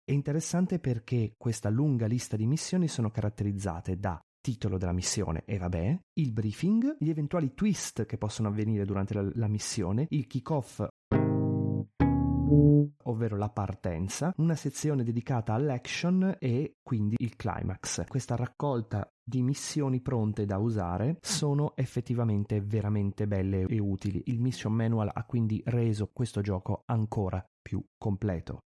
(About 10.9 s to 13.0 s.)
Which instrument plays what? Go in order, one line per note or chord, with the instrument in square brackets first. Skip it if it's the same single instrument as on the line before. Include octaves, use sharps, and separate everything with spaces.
[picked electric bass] G#2 C3 D#3
D#2 B2 C#4
[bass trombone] D3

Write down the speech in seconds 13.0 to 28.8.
ovvero la partenza, una sezione dedicata all'action e quindi il climax. Questa raccolta di missioni pronte da usare sono effettivamente veramente belle e utili. Il mission manual ha quindi reso questo gioco ancora più completo